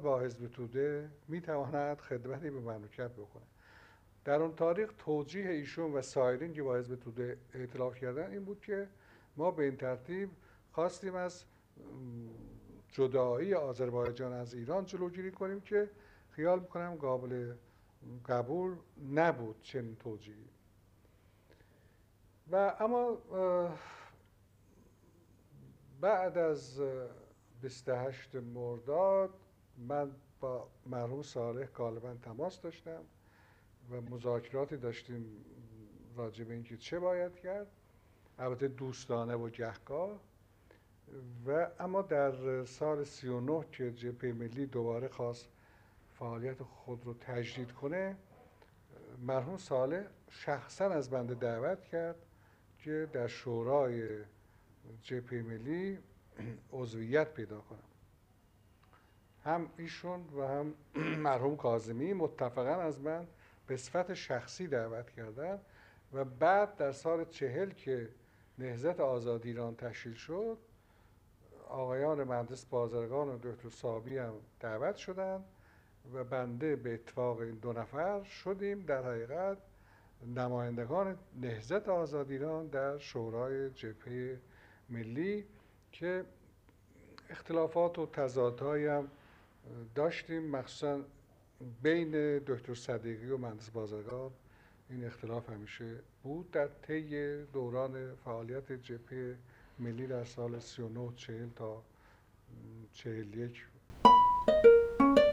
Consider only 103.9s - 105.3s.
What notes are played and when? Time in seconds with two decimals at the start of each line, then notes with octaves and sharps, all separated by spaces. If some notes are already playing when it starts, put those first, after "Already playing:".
104.05 B5
104.48 D#5
104.64 A#4
105.00 C#4
105.16 D5